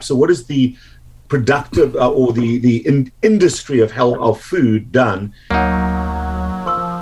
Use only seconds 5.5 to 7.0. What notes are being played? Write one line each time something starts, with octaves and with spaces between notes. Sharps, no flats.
D2 F#3 A#3 D#4 C#5 F#5
F3 A#4 C#6 E6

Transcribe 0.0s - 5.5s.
So what is the productive uh, or the the in- industry of health of food done?